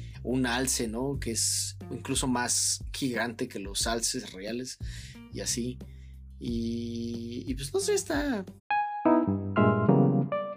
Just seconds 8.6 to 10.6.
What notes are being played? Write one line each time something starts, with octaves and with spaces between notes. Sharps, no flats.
G#5
B3 D#4 E4
G2
G2 A#2 G#3 E5 C6 F6
C#3 E3 F#3 G3 A#3 B3
D5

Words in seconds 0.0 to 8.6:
un alce, ¿no? Que es incluso más gigante que los alces reales y así. Y, y pues no sé, está,